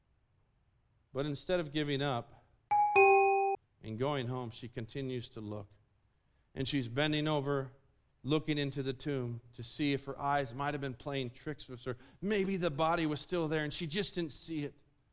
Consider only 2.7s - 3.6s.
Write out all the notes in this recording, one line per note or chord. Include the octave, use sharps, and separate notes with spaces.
G#5
G4 G5 D#7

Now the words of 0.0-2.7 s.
But instead of giving up